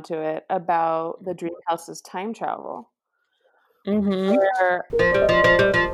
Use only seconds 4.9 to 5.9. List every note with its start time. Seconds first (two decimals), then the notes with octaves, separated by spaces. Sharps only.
4.93 A#4
4.99 F3 C5
5.11 G3 D5
5.22 D#5
5.29 F3 D5
5.44 F3 C5
5.59 G3
5.74 F3